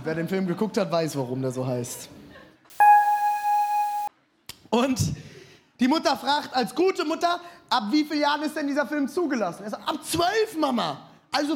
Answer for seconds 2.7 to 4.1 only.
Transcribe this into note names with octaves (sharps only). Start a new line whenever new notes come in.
G#5